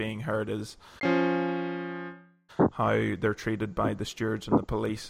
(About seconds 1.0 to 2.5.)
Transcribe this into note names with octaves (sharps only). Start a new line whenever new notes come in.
F3 C#4 C7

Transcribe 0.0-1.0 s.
being heard is